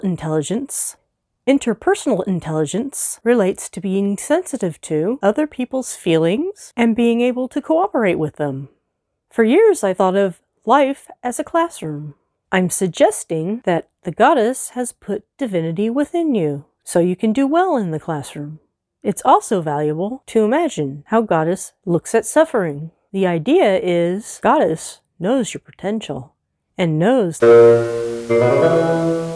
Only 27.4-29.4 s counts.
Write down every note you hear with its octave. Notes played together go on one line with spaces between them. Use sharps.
A#2
A#2
B2
C#3
E3
E3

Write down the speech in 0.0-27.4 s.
intelligence. Interpersonal intelligence relates to being sensitive to other people's feelings and being able to cooperate with them. For years, I thought of life as a classroom. I'm suggesting that the goddess has put divinity within you so you can do well in the classroom. It's also valuable to imagine how goddess looks at suffering. The idea is goddess knows your potential and knows